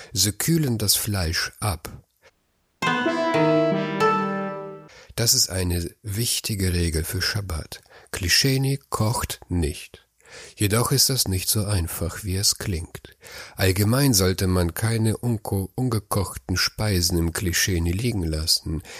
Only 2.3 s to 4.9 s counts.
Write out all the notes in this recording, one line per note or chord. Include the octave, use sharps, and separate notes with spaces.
B3 C5
E4
D#3
G3
A4